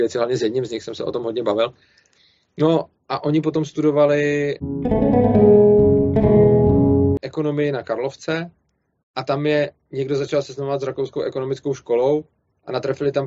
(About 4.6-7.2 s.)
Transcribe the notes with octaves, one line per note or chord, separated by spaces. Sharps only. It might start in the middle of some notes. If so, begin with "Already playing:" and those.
Already playing: E2 C#3
B3
G#2 A3
C#4
B3
A3
E2 B2 G#3
F#2 C#3
A3
E2 B2 G#3
F#2 C#3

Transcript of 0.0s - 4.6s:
věci, hlavně s jedním z nich jsem se o tom hodně bavil. No a oni potom studovali